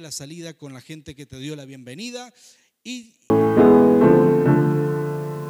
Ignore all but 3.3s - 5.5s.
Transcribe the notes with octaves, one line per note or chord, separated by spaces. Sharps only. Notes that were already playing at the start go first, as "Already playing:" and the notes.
Already playing: A2 E3 A3 C#4
E3 G#3 B3 E4 G#4
D3 F3 A3 C4
D3 F3 A3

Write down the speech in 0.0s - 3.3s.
la salida con la gente que te dio la bienvenida y